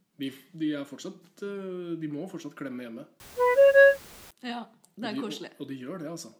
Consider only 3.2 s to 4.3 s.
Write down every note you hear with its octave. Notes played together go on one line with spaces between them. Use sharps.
B4
C#5
C#5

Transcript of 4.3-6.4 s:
Ja, det er de, koselig. Og, og de gjør det, altså.